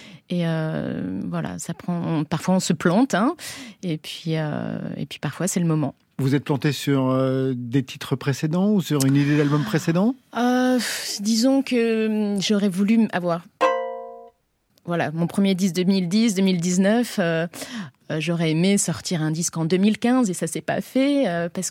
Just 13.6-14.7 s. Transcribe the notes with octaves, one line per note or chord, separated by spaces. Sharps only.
A#3 C5 C#5 B5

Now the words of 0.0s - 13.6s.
Et euh, voilà, ça prend. on- parfois, on se plante, hein, et puis et puis parfois, c'est le moment. Vous êtes planté sur des titres précédents ou sur une idée d'album précédent? Euh, disons que hum, j'aurais voulu avoir